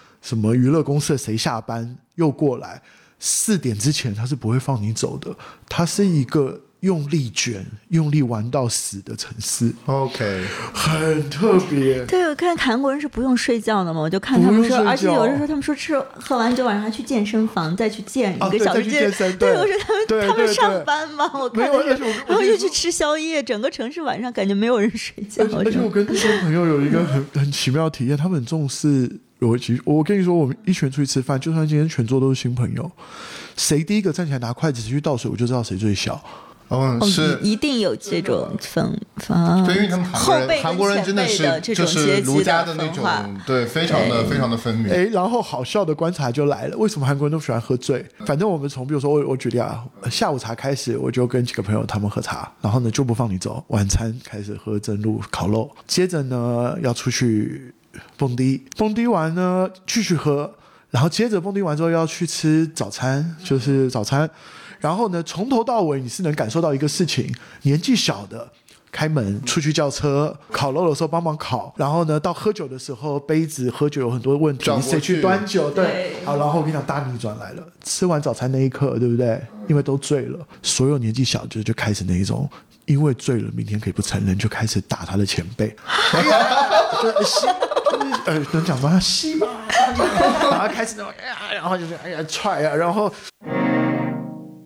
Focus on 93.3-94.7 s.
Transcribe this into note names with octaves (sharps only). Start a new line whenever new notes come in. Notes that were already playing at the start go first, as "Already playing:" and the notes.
C3 D#3 F#3 A#3